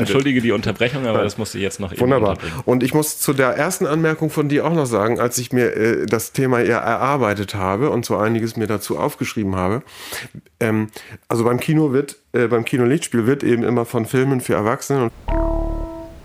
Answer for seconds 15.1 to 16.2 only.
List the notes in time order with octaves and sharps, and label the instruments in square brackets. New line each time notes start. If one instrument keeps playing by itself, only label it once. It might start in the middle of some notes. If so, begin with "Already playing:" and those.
[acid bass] D1 [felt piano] E4 E5 A#5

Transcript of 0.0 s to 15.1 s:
Entschuldige die Unterbrechung, aber das musste ich jetzt noch eben Wunderbar. Und ich muss zu der ersten Anmerkung von dir auch noch sagen, als ich mir äh, das Thema eher erarbeitet habe und so einiges mir dazu aufgeschrieben habe. Ähm, also beim Kino wird, äh, beim Kino-Lichtspiel wird eben immer von Filmen für Erwachsene und